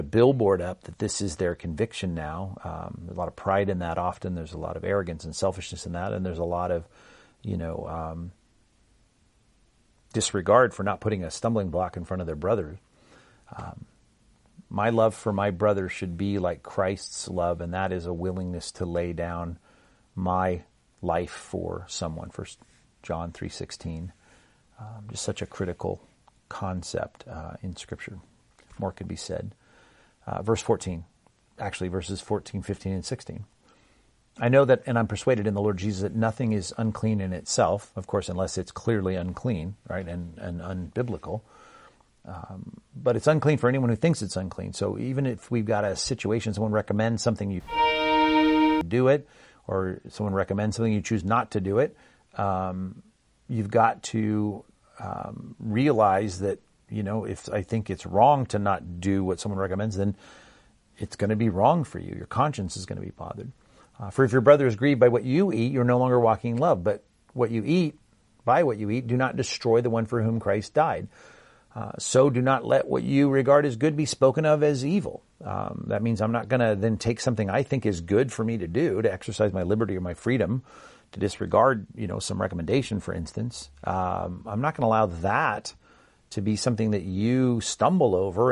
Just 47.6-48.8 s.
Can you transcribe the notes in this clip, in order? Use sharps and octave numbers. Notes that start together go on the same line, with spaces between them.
D#4 A#4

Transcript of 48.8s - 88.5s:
do it, or someone recommends something, you choose not to do it, um, you've got to um, realize that, you know, if I think it's wrong to not do what someone recommends, then it's going to be wrong for you. Your conscience is going to be bothered. Uh, for if your brother is grieved by what you eat, you're no longer walking in love. But what you eat, by what you eat, do not destroy the one for whom Christ died. Uh, so do not let what you regard as good be spoken of as evil. Um, that means I'm not going to then take something I think is good for me to do to exercise my liberty or my freedom to disregard, you know, some recommendation, for instance. Um, I'm not going to allow that to be something that you stumble over